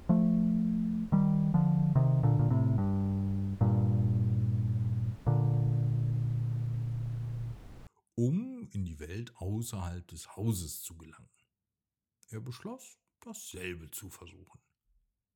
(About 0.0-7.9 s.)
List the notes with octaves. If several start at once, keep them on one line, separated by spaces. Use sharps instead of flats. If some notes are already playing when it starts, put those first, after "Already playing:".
F3 A3
D#3 G3
D3 F3
C3 D#3
A#2 D3
A#2
A2 C3
G2
G2 A#2
A#2 D3